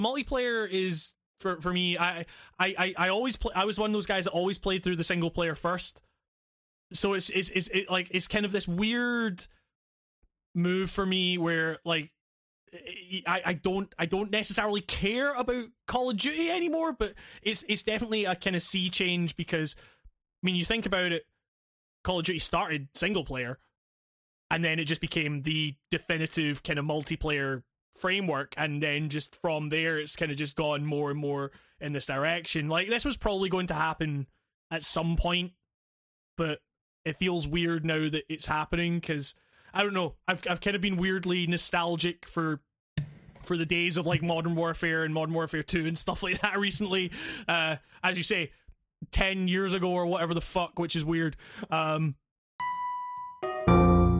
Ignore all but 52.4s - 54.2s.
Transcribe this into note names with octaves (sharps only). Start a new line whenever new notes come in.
B5
F#4 D#5
A#1 F2 F3 D6